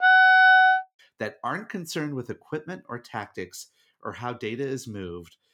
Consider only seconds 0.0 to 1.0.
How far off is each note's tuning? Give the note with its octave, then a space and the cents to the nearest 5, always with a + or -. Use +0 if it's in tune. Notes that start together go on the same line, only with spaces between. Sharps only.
F#5 +20